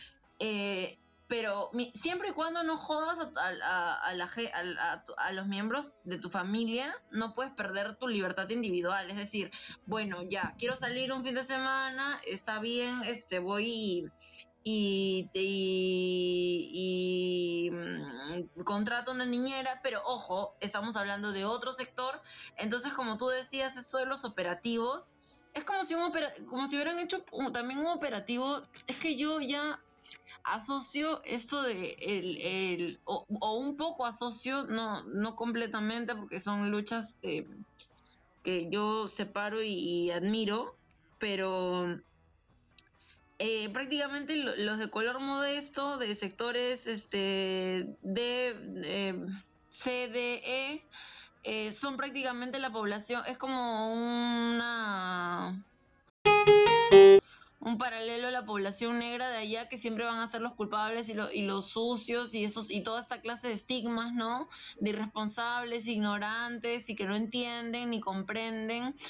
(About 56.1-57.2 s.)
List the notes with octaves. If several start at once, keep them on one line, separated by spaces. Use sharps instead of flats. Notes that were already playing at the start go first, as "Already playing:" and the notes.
G#4
G#4
A#4
G3